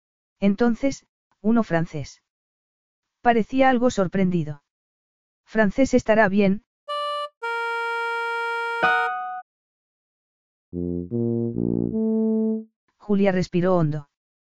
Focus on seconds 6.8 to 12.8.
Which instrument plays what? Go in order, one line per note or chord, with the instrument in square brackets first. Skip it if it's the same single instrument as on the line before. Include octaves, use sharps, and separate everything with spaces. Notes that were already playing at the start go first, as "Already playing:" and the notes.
[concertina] D5
A#4
[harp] F#5 D#6
[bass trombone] F2
A#2
A#1
A3